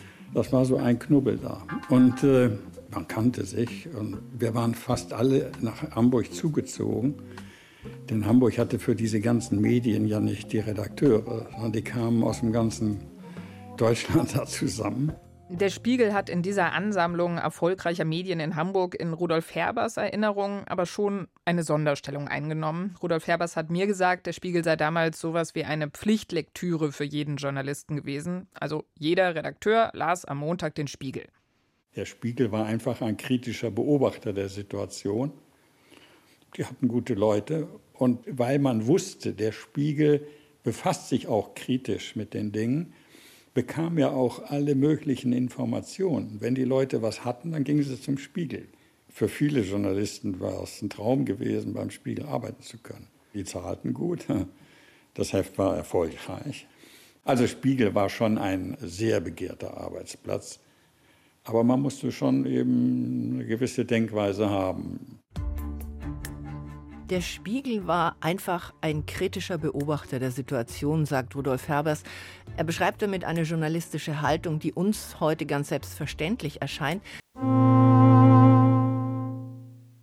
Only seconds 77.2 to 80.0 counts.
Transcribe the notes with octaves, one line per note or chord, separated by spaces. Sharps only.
A#2 C4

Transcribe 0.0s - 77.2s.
Das war so ein Knubbel da. Und äh, man kannte sich und wir waren fast alle nach Hamburg zugezogen. Denn Hamburg hatte für diese ganzen Medien ja nicht die Redakteure, sondern die kamen aus dem ganzen Deutschland da zusammen. Der Spiegel hat in dieser Ansammlung erfolgreicher Medien in Hamburg in Rudolf Herbers Erinnerung aber schon eine Sonderstellung eingenommen. Rudolf Herbers hat mir gesagt, der Spiegel sei damals sowas wie eine Pflichtlektüre für jeden Journalisten gewesen. Also jeder Redakteur las am Montag den Spiegel. Der Spiegel war einfach ein kritischer Beobachter der Situation. Die hatten gute Leute. Und weil man wusste, der Spiegel befasst sich auch kritisch mit den Dingen, bekam ja auch alle möglichen Informationen. Wenn die Leute was hatten, dann gingen sie zum Spiegel. Für viele Journalisten war es ein Traum gewesen, beim Spiegel arbeiten zu können. Die zahlten gut, das Heft war erfolgreich. Also Spiegel war schon ein sehr begehrter Arbeitsplatz. Aber man musste schon eben eine gewisse Denkweise haben. Der Spiegel war einfach ein kritischer Beobachter der Situation, sagt Rudolf Herbers. Er beschreibt damit eine journalistische Haltung, die uns heute ganz selbstverständlich erscheint.